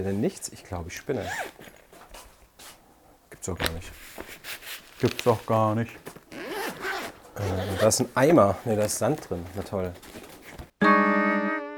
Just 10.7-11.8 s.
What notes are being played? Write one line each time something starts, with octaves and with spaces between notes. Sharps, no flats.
G3 G#3 D4 D#4 G#4 C#6